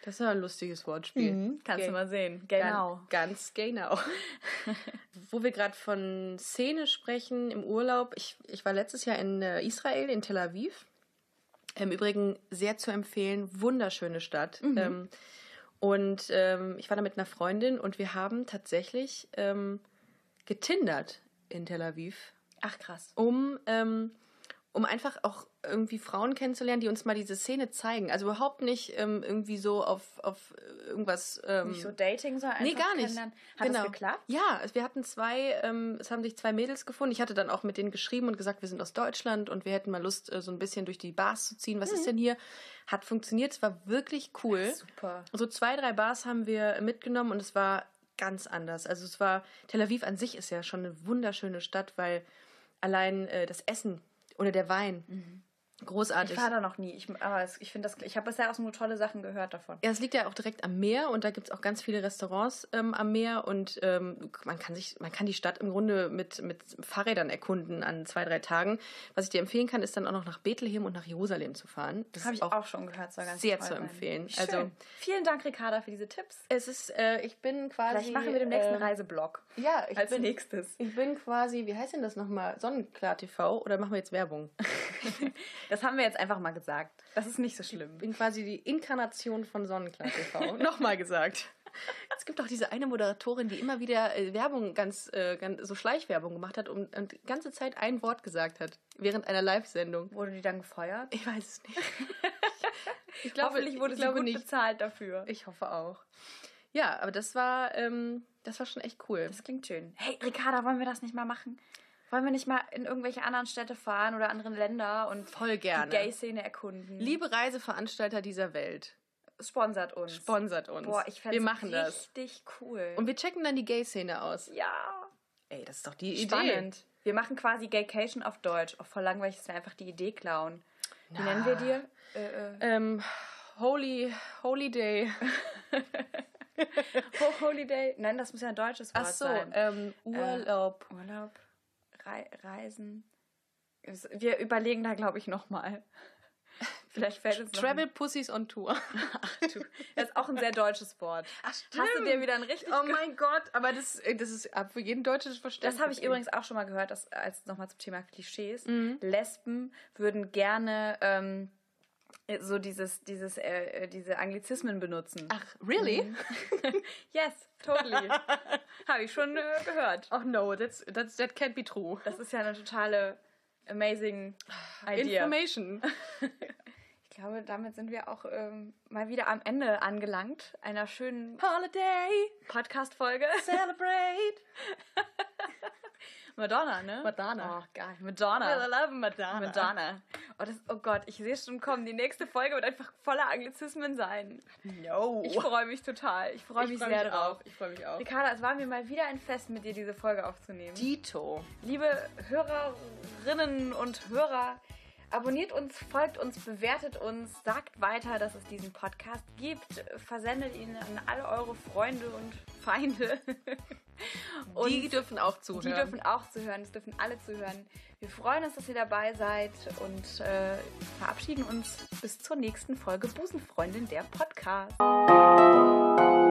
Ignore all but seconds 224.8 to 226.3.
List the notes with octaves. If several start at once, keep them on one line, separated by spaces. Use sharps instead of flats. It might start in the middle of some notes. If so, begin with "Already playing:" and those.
Already playing: G#3 B3 D#5
F3 D#5
E5
G#3 B3
F3 F#5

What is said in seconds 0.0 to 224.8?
Das ist ja ein lustiges Wortspiel. Kannst Gay. du mal sehen. Genau. Ganz, ganz genau. Wo wir gerade von Szene sprechen im Urlaub. Ich, ich war letztes Jahr in äh, Israel, in Tel Aviv. Im Übrigen sehr zu empfehlen. Wunderschöne Stadt. Ähm, und ähm, ich war da mit einer Freundin und wir haben tatsächlich ähm, getindert in Tel Aviv Ach krass. um, ähm, um einfach auch irgendwie Frauen kennenzulernen, die uns mal diese Szene zeigen. Also überhaupt nicht ähm, irgendwie so auf, auf irgendwas. Ähm, Nicht so Dating, sondern einfach Nee, gar nicht. Hat genau. das geklappt? Ja, wir hatten zwei, ähm, es haben sich zwei Mädels gefunden. Ich hatte dann auch mit denen geschrieben und gesagt, wir sind aus Deutschland und wir hätten mal Lust, äh, so ein bisschen durch die Bars zu ziehen. Was Mhm. ist denn hier? Hat funktioniert, es war wirklich cool. Super. So zwei, drei Bars haben wir mitgenommen und es war ganz anders. Also es war, Tel Aviv an sich ist ja schon eine wunderschöne Stadt, weil allein äh, das Essen oder der Wein großartig. Ich war da noch nie. Ich, aber es, ich finde das, ich habe bisher auch nur tolle Sachen gehört davon. Ja, es liegt ja auch direkt am Meer und da gibt's auch ganz viele Restaurants ähm, am Meer und ähm, man kann sich, man kann die Stadt im Grunde mit, mit Fahrrädern erkunden an zwei, drei Tagen. Was ich dir empfehlen kann, ist dann auch noch nach Bethlehem und nach Jerusalem zu fahren. Das Habe ich auch, schon gehört. Soll ganz sehr zu empfehlen. Schön. Also- vielen Dank, Ricarda, für diese Tipps. es ist, äh, ich bin quasi. Vielleicht machen wir den nächsten ähm, Reiseblog. Ja, ich Als bin, nächstes. Ich bin quasi, wie heißt denn das nochmal? Sonnenklar TV oder machen wir jetzt Werbung? Das haben wir jetzt einfach mal gesagt. Das ist nicht so schlimm. Ich bin quasi die Inkarnation von Sonnenklar TV. nochmal gesagt. Es gibt auch diese eine Moderatorin, die immer wieder äh, Werbung ganz, äh, ganz so Schleichwerbung gemacht hat und, und die ganze Zeit ein Wort gesagt hat während einer Live-Sendung. Wurde die dann gefeuert? Ich weiß es nicht. ich glaube, Hoffentlich wurde ich sie glaube gut nicht. bezahlt dafür. Ich hoffe auch. Ja, aber das war, ähm, das war schon echt cool. Das klingt schön. Hey, Ricarda, wollen wir das nicht mal machen? Wollen wir nicht mal in irgendwelche anderen Städte fahren oder anderen Länder und Voll gerne. die Gay-Szene erkunden? Liebe Reiseveranstalter dieser Welt, sponsert uns. sponsert uns. Boah, ich fände Wir machen das. richtig cool. Und wir checken dann die Gay-Szene aus. ja, Ey, das ist doch die Idee. spannend. Wir machen quasi Gaycation auf Deutsch. Auch voll langweilig ist einfach die Idee klauen. Wie nennen wir dir? Äh, äh, Ähm, Holy, Holy Day. Ho- Holiday? Nein, das muss ja ein deutsches Wort Ach so, sein. ähm, Urlaub. Urlaub, Rei Reisen. Wir überlegen da, glaube ich, nochmal. Vielleicht fällt uns Travel Pussies on Tour. ein- Das ist auch ein sehr deutsches Wort. Hast du stimmt. dir wieder ein richtig Oh mein Gott, aber das, das ist ab für jeden deutsches Verständnis. Das habe ich übrigens auch schon mal gehört, dass, als nochmal zum Thema Klischees. Mhm. Lesben würden gerne ähm, so dieses, dieses, äh, diese Anglizismen benutzen. Ach, really? Yes, totally. habe ich schon äh, gehört. Oh no, that's, that's, that can't be true. Das ist ja eine totale amazing Idea. Information. Ich glaube, damit sind wir auch ähm, mal wieder am Ende angelangt einer schönen Holiday, Podcast-Folge. celebrate. Madonna, ne? Madonna. Oh, geil. Madonna. I love Madonna. Madonna. Oh, das, oh Gott, ich sehe schon kommen. Die nächste Folge wird einfach voller Anglizismen sein. No. Ich freue mich total. Ich freue mich freu sehr mich drauf. auch. Ich freue mich auch. Ricarda, es war mir mal wieder ein Fest, mit dir diese Folge aufzunehmen. Dito. Liebe Hörerinnen und Hörer, abonniert uns, folgt uns, bewertet uns, sagt weiter, dass es diesen Podcast gibt, versendet ihn an alle eure Freunde und Feinde. Und die dürfen auch zuhören. die dürfen auch zuhören, es dürfen alle zuhören. Wir freuen uns, dass ihr dabei seid und äh, verabschieden uns bis zur nächsten Folge Busenfreundin der Podcast.